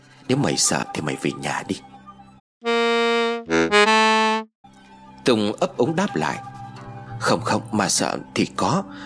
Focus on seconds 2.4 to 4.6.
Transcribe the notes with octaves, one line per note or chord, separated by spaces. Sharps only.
A#3
E2
G#3
A3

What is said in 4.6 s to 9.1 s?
Tùng ấp ống đáp lại. Không không, mà sợ thì có.